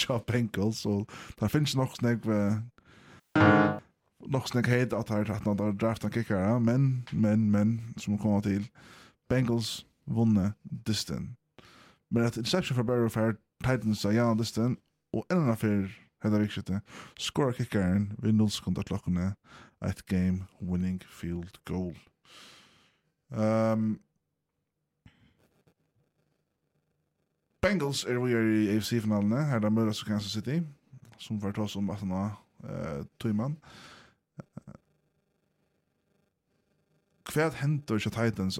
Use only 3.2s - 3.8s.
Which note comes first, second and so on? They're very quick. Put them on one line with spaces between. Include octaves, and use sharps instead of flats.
D#3 G#2 D3